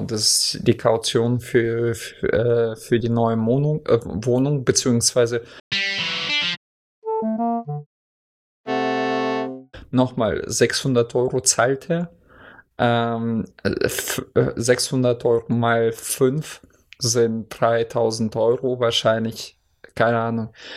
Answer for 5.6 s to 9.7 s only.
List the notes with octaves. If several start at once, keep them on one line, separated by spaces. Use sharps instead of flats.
G3
E3 F#3
D4
F3
A4
A3
A#3
D3
C3 A3 F#5